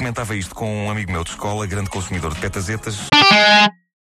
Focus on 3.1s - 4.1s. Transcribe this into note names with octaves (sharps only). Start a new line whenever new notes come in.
D4
G4
G#3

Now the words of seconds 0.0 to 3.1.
comentava isto com um amigo meu de escola, grande consumidor de petazetas